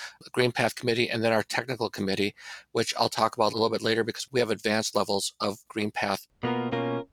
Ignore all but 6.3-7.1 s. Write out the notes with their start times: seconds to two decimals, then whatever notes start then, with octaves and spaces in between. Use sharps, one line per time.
6.43 B2 A#3 B3 F4 A#4
6.72 B2 A#3 C#4 F4 A#4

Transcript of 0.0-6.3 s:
the GreenPath committee and then our technical committee, which I'll talk about a little bit later because we have advanced levels of GreenPath